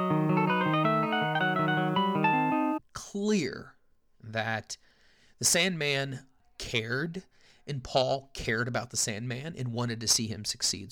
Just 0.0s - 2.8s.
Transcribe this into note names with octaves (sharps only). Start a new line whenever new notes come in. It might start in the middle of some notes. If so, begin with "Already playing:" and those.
Already playing: F#3 D#5
D#3
F#3
A4
D#4 B4
D#3 C5
D#5
A3 E5
D#4
F#5
D#3
G5
F#3 F#5
D#3 E5
F#5
F#3
G3 B5
D#3
A5
C4
D#4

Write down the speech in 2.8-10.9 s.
clear that the Sandman cared and Paul cared about the Sandman and wanted to see him succeed.